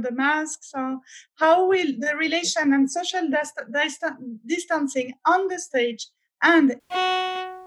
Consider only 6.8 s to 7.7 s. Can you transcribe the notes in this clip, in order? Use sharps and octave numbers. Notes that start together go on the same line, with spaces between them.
F#4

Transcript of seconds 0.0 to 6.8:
the masks or how will the relation and social distancing on the stage and